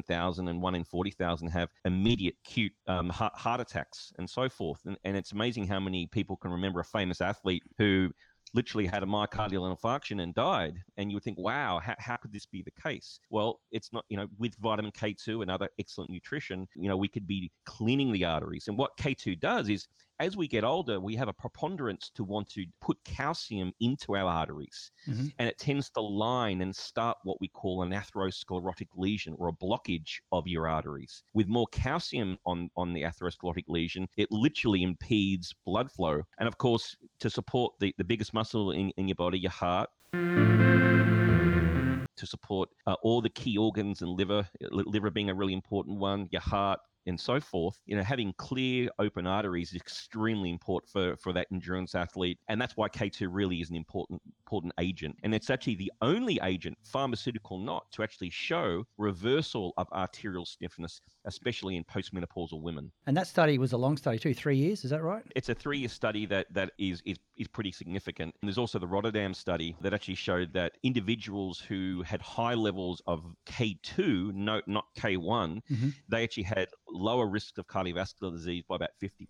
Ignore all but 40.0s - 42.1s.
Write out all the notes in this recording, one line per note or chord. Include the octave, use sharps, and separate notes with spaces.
F3
A2 D4
F3 C4
A2
F3
E2
E2
C3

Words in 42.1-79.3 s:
to support uh, all the key organs and liver, liver being a really important one, your heart, and so forth, you know, having clear open arteries is extremely important for, for that endurance athlete. And that's why K2 really is an important important agent. And it's actually the only agent, pharmaceutical not, to actually show reversal of arterial stiffness, especially in postmenopausal women. And that study was a long study too, three years, is that right? It's a three year study that, that is, is is pretty significant. And there's also the Rotterdam study that actually showed that individuals who had high levels of K2, no, not K1, mm-hmm. they actually had lower risks of cardiovascular disease by about 50%.